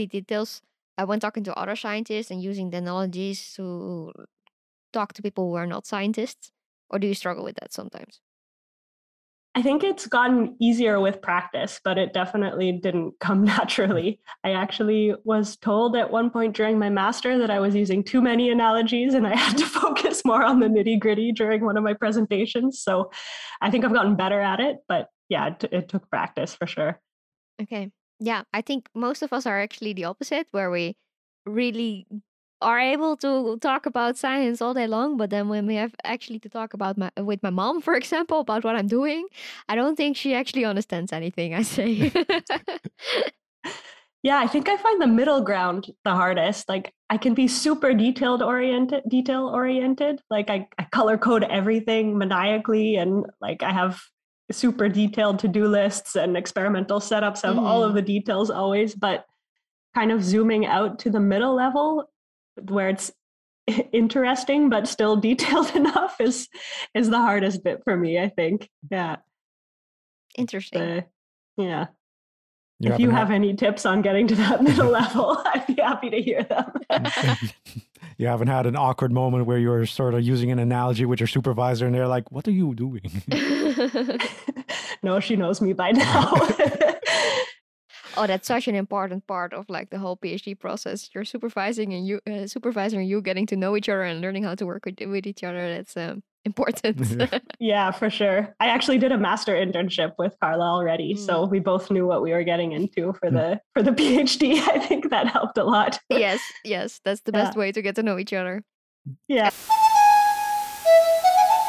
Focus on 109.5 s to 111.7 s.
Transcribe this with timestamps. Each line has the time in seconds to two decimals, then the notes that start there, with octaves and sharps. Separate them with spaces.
109.70 A5
109.82 A5
109.95 G#5
110.85 E5
111.24 F#5
111.37 G#5
111.49 A5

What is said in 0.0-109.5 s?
details uh, when talking to other scientists and using the analogies to talk to people who are not scientists, or do you struggle with that sometimes? I think it's gotten easier with practice, but it definitely didn't come naturally. I actually was told at one point during my master that I was using too many analogies and I had to focus more on the nitty gritty during one of my presentations. So I think I've gotten better at it, but yeah, it, it took practice for sure. Okay. Yeah, I think most of us are actually the opposite, where we really are able to talk about science all day long, but then when we have actually to talk about my with my mom, for example, about what I'm doing, I don't think she actually understands anything I say. yeah, I think I find the middle ground the hardest. Like I can be super detailed oriented, detail oriented. Like I, I color code everything maniacally, and like I have super detailed to-do lists and experimental setups of mm. all of mm. the details always, but kind of zooming out to the middle level where it's interesting but still detailed enough is is the hardest bit for me i think yeah interesting yeah You if you haven't have any tips on getting to that middle level, I'd be happy to hear them. you haven't had an awkward moment where you're sort of using an analogy with your supervisor and they're like, What are you doing? no, she knows me by now. Oh, that's such an important part of like the whole PhD process. You're supervising and you uh, supervising and you getting to know each other and learning how to work with, with each other. That's um, important. yeah, for sure. I actually did a master internship with Carla already, mm. so we both knew what we were getting into for mm. the for the PhD. I think that helped a lot. yes, yes, that's the best yeah. way to get to know each other. Yeah,